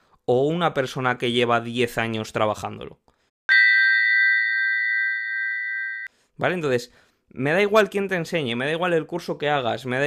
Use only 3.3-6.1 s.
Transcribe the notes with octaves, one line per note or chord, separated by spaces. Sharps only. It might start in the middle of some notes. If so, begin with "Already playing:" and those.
G6 A#6 B6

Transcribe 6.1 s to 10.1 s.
¿Vale? Entonces, me da igual quién te enseñe, me da igual el curso que hagas, me da